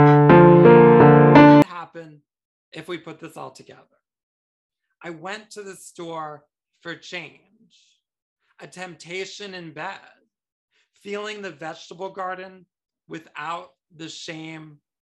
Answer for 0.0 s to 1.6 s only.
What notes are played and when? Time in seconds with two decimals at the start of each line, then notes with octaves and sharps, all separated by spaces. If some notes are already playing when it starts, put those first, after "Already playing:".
Already playing: D3
0.29 F3
0.65 A#3
1.00 D3
1.35 D4